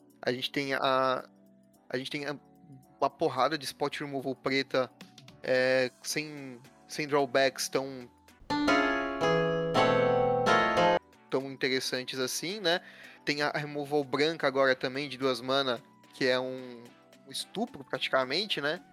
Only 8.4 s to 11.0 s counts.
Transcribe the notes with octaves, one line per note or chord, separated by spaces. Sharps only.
D4
C#4 E4 F4 G#4 C#5
E3 G#4
B2 A3 C4 G4 C#5 F#5
A3 E4 F4 A#4 C#5 D#5
F3 D#4 G#4